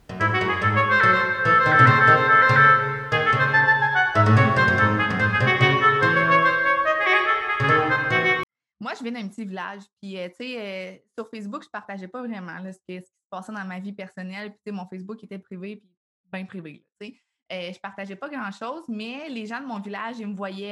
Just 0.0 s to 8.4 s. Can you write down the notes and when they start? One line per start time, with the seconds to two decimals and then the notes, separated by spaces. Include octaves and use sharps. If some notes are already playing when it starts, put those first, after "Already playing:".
0.09 F#2
0.20 G#2 E4
0.34 F#4
0.41 F#2
0.49 G#4
0.62 G#2 A4
0.76 C#5
0.90 C5
1.01 F#3 A4
1.13 C5
1.45 E3 A4
1.60 C5
1.66 D#3
1.72 A4
1.79 C3
1.87 C#3 C5
2.00 A4
2.07 D#3
2.15 C5
2.28 A4
2.42 C5
2.49 C#3
2.57 A4
3.12 D#3 G#4
3.26 A4
3.33 C#3
3.39 C5
3.53 A5
3.67 A5
3.81 G#5
3.95 F#5
4.15 G#2 E5
4.26 A2
4.37 C3 C#5
4.56 F#2 C5
4.68 F#2
4.78 G#2 A4
4.99 G#4
5.10 F#2
5.20 G#2 C5
5.33 G#4
5.40 C3
5.47 F#4
5.61 C#3 F#4
5.82 A4
6.02 E3 C5
6.16 C#5
6.31 C#5
6.44 C5
6.65 C#5
6.86 D#5
7.00 G#4
7.06 F#4
7.13 G#4
7.27 A4
7.48 G#4
7.60 C#3 G#4
7.69 D#3 A4
7.90 C5
8.10 E3 F#4
8.24 F#4